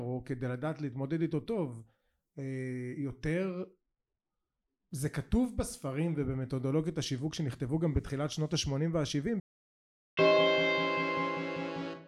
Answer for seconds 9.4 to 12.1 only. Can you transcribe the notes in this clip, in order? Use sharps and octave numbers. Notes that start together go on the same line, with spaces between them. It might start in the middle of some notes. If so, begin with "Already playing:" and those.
E3 C#4 G4 C5 D#5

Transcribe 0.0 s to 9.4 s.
או כדי לדעת להתמודד איתו טוב, אה, יותר זה כתוב בספרים ובמתודולוגיות השיווק שנכתבו גם בתחילת שנות ה-80 וה-70